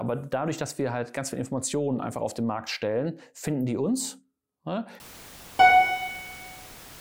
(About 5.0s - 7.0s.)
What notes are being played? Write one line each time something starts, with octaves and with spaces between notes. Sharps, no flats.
F#5